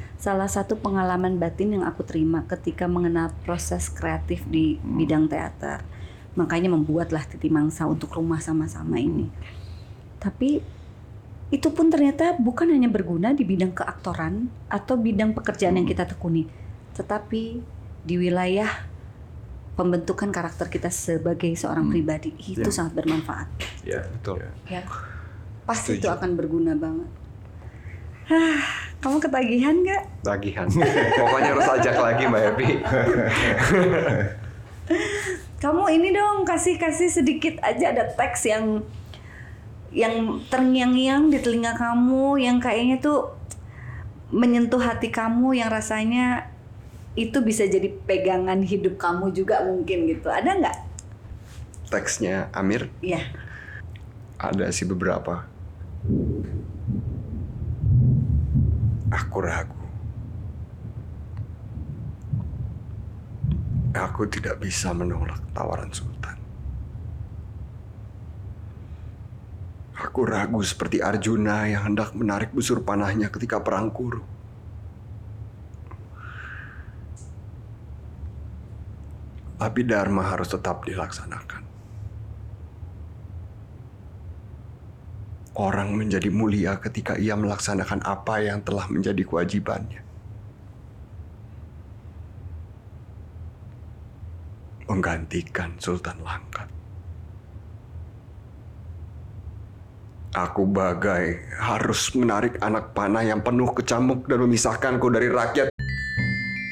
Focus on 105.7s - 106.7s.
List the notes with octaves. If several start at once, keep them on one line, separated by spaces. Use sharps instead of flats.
C2 A6
B6
A6
B2 G3 B3 C7
D7